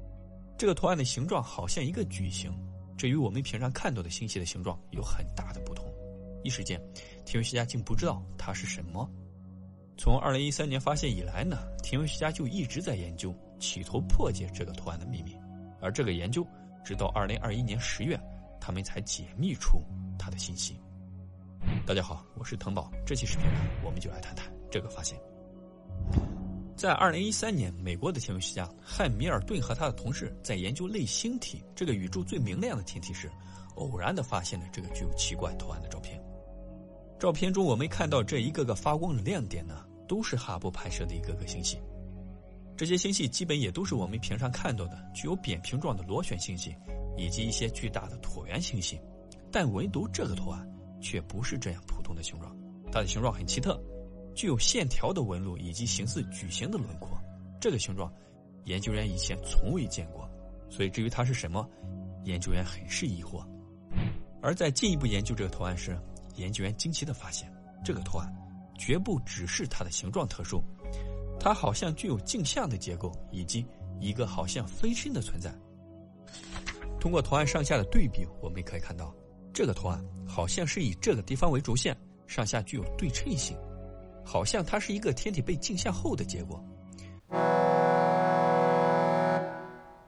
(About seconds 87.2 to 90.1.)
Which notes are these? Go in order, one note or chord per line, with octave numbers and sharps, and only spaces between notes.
B2 E3 F#3